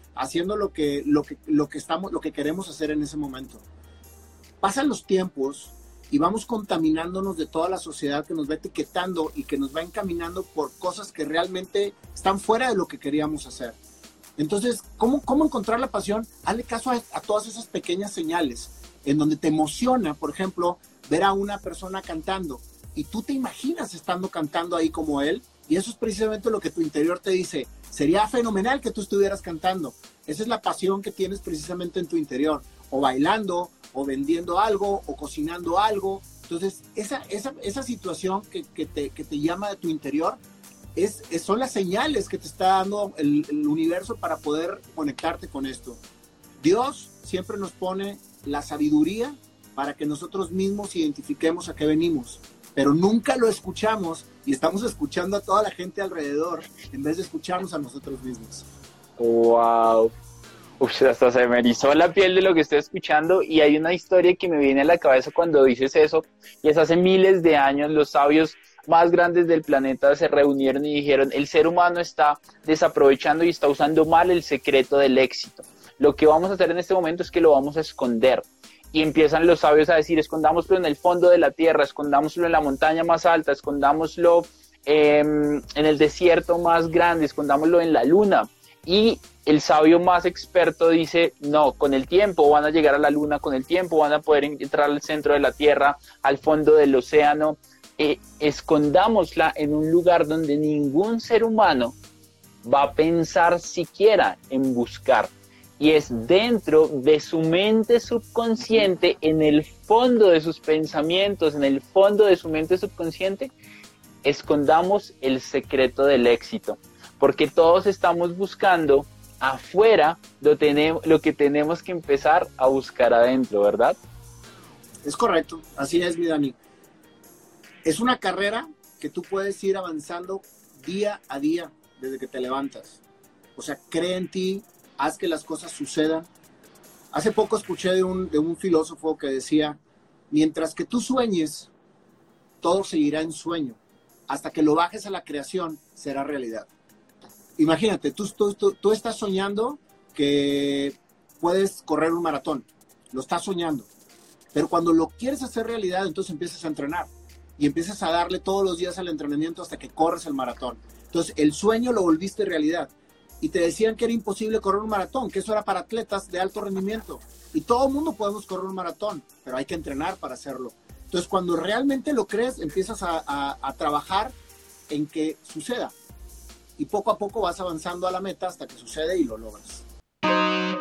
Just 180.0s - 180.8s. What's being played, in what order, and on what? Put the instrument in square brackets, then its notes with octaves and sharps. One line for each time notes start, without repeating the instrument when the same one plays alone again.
[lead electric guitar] F#3 [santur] D#4 C5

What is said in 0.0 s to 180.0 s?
haciendo lo que, lo que, lo que, estamos, lo que queremos hacer en ese momento. Pasan los tiempos y vamos contaminándonos de toda la sociedad que nos va etiquetando y que nos va encaminando por cosas que realmente están fuera de lo que queríamos hacer. Entonces, ¿cómo, cómo encontrar la pasión? Hazle caso a, a todas esas pequeñas señales en donde te emociona, por ejemplo, ver a una persona cantando y tú te imaginas estando cantando ahí como él y eso es precisamente lo que tu interior te dice. Sería fenomenal que tú estuvieras cantando. Esa es la pasión que tienes precisamente en tu interior. O bailando, o vendiendo algo o cocinando algo. Entonces, esa, esa, esa situación que, que, te, que, te, llama de tu interior es, son las señales que te está dando el universo para poder conectarte con esto. Dios siempre nos pone la sabiduría para que nosotros mismos identifiquemos a qué venimos, pero nunca lo escuchamos y estamos escuchando a toda la gente alrededor en vez de escucharnos a nosotros mismos. ¡Wow! Uf, hasta se me erizó la piel de lo que estoy escuchando y hay una historia que me viene a la cabeza cuando dices eso y es hace miles de años los sabios más grandes del planeta se reunieron y dijeron el ser humano está desaprovechando y está usando mal el secreto del éxito. Lo que vamos a hacer en este momento es que lo vamos a esconder y empiezan los sabios a decir escondámoslo en el fondo de la tierra, escondámoslo en la montaña más alta, escondámoslo em, en el desierto más grande, escondámoslo en la luna y el sabio más experto dice, no, con el tiempo van a llegar a la luna, con el tiempo van a poder entrar al centro de la Tierra, al fondo del océano, eh, escondámosla en un lugar donde ningún ser humano va a pensar siquiera en buscar. Y es dentro de su mente subconsciente, en el fondo de sus pensamientos, en el fondo de su mente subconsciente, escondamos el secreto del éxito. Porque todos estamos buscando afuera lo, que tenemos que empezar a buscar adentro, ¿verdad? Es correcto, así es, mi Dani. Es una carrera que tú puedes ir avanzando día a día desde que te levantas. O sea, cree en ti, haz que las cosas sucedan. Hace poco escuché de un, de un filósofo que decía, mientras que tú sueñes, todo seguirá en sueño. Hasta que lo bajes a la creación, será realidad imagínate, tú, tú, estás soñando que puedes correr un maratón, lo estás soñando, pero cuando lo quieres hacer realidad, entonces empiezas a entrenar y empiezas a darle todos los días al entrenamiento hasta que corres el maratón. Entonces el sueño lo volviste realidad y te decían que era imposible correr un maratón, que eso era para atletas de alto rendimiento. Y todo el mundo podemos correr un maratón, pero hay que entrenar para hacerlo. Entonces cuando realmente lo crees, empiezas a trabajar en que suceda y poco a poco vas avanzando a la meta hasta que sucede y lo logras.